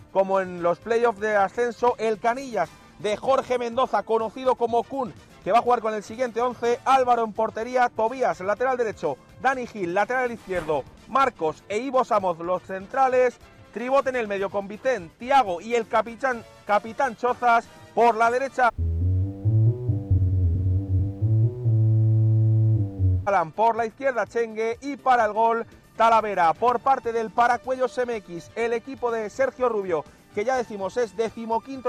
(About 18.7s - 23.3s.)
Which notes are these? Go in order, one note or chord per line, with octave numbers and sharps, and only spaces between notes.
E2
F#2
G2
A2
B2
G2
F#2
F#2
F#2
E2
F#2
F#2
G2
F#2
G2
A2
B2
A2
G2
F#2